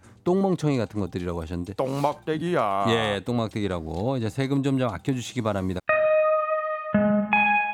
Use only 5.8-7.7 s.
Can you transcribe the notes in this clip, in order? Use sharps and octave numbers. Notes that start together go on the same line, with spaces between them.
D#5
G#3
G#5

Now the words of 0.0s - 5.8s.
똥멍청이 같은 것들이라고 하셨는데 똥막대기야. 예, 똥막대기라고 이제 세금 좀 좀 아껴주시기 바랍니다.